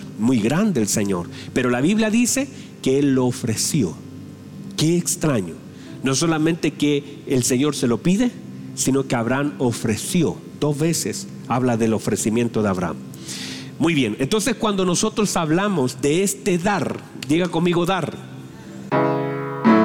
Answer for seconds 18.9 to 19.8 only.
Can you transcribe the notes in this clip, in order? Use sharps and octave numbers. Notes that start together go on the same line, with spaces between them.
C#3 E3 G#3
A2 F#3 A3 E4